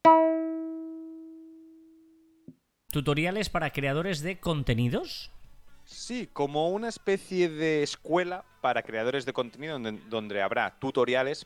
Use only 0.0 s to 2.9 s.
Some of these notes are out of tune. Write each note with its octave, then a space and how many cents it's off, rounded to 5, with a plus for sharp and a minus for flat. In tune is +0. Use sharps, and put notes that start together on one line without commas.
E4 -35